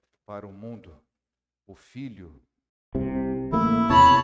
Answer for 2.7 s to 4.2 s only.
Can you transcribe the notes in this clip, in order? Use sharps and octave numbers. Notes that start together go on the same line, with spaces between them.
C2 C3
A1 A3 A#3 E4
E2 C3 E3 C#5 A5 B5